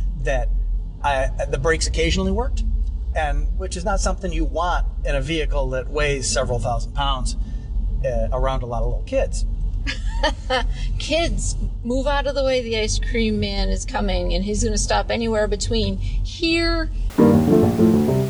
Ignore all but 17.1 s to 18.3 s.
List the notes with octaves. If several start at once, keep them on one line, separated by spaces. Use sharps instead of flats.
G2 D#3 A#3 D4
D#2
D3 F3 A3
A#1
A2 F3 A3
D2
C3 G3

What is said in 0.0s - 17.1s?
that I, the brakes occasionally worked and which is not something you want in a vehicle that weighs several thousand pounds uh, around a lot of little kids. Kids, move out of the way. The ice cream man is coming, and he's going to stop anywhere between here